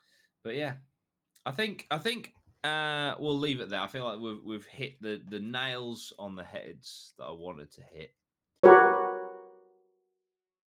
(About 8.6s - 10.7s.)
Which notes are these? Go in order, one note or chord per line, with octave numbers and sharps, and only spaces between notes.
F#4 G4 A#4 B4 C#5